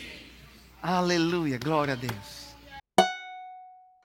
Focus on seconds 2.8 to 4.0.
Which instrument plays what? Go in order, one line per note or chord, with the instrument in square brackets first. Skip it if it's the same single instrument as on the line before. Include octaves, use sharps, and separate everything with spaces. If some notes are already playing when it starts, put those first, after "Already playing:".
[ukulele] F#5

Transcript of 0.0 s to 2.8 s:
Aleluia, glória a Deus.